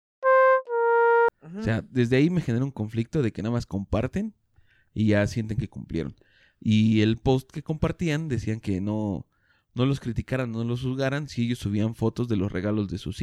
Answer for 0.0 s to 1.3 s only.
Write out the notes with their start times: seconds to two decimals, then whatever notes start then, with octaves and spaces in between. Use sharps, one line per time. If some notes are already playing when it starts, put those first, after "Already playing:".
0.25 C5
0.70 A#4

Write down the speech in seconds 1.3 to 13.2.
O sea, desde ahí me genera un conflicto de que nada más comparten y ya sienten que cumplieron. Y el post que compartían decían que no, no los criticaran, no los juzgaran si ellos subían fotos de los regalos de sus